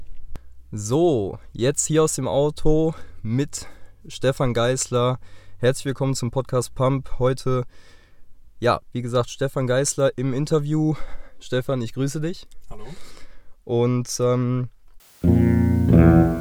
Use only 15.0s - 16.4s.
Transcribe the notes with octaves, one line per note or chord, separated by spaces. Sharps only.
F2 A#2
A#1 E2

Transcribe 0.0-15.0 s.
So, jetzt hier aus dem Auto mit Stefan Geisler. Herzlich willkommen zum Podcast Pump. Heute ja, wie gesagt, Stefan Geißler im Interview. Stefan, ich grüße dich. Hallo. Und ähm,